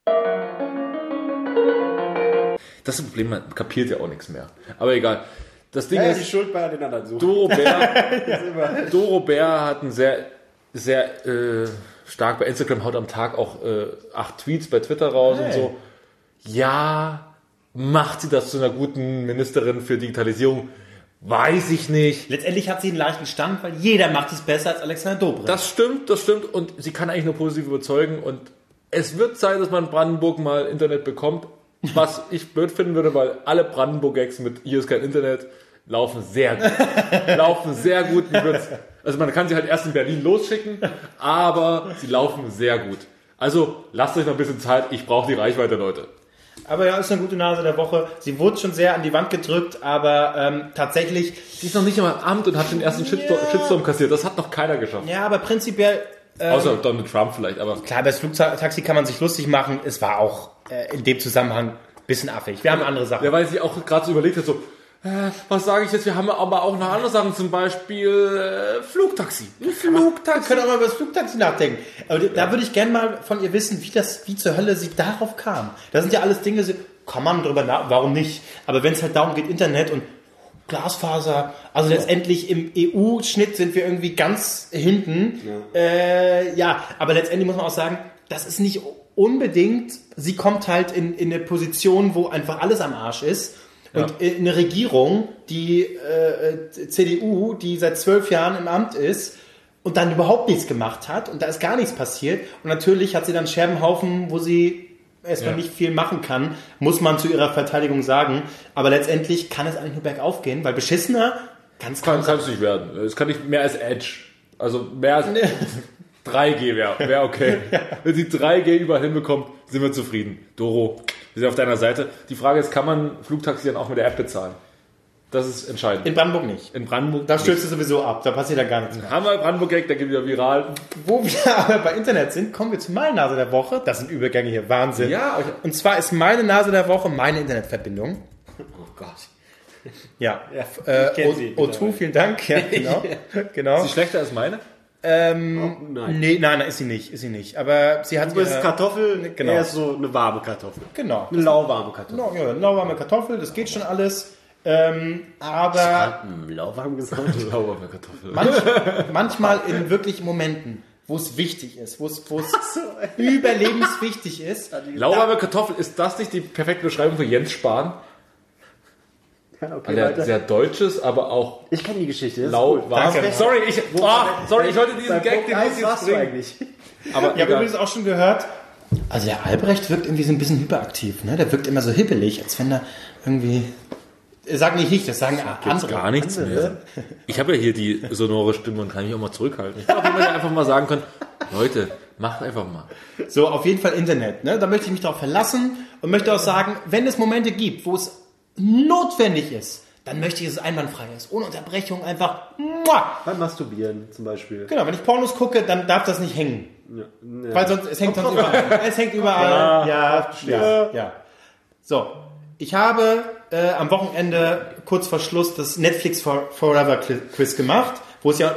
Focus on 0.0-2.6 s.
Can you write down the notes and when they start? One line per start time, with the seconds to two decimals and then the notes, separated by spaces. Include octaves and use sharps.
0.07 A#3 E5
0.25 F#3
0.42 F3
0.59 C#4
0.76 A#3
0.93 D#4
1.11 C#4
1.29 C#4
1.46 C#4 B4
1.56 A#4
1.64 C#4 B4
1.80 F3
1.98 F3
2.16 F3 A#4
2.33 F3